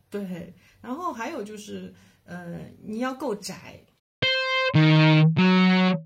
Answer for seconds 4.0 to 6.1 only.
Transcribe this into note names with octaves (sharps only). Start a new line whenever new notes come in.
C5
D#3
F#3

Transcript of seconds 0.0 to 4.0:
对，然后还有就是，呃，你要够宅，